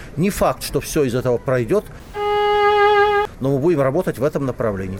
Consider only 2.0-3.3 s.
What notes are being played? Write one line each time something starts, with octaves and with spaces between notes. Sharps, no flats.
G#4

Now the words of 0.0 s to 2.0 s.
Не факт, что все из этого пройдет,